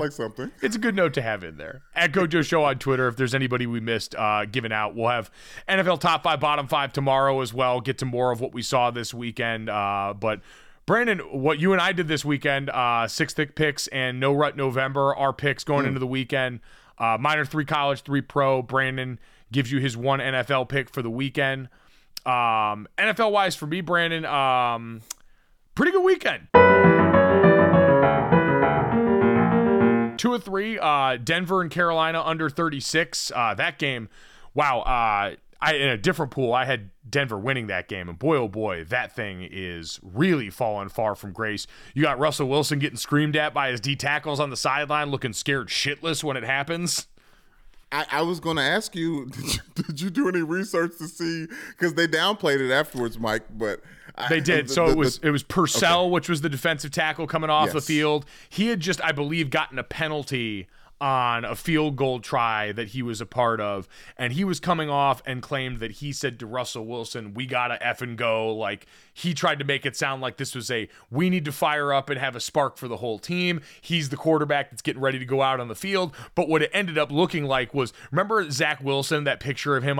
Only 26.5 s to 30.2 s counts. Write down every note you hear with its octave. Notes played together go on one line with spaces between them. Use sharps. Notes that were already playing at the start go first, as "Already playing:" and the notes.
F#2 B4
G3
E3
F#2
F#2 C#5
G3
E3 D5
F#2
E3 C#5
C#3
D2
E1
E3 B4
C#3
D2
E1
A#3
G3
A#2
A#1
A#3
G3
A#2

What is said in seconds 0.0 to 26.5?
like something. It's a good note to have in there. At Gojo Show on Twitter, if there's anybody we missed uh, giving out, we'll have NFL top five, bottom five tomorrow as well. Get to more of what we saw this weekend. Uh, but Brandon, what you and I did this weekend, uh, six thick picks and no rut November, our picks going into the weekend. Uh, minor three college, three pro. Brandon gives you his one NFL pick for the weekend. Um, NFL wise for me, Brandon, um, pretty good weekend.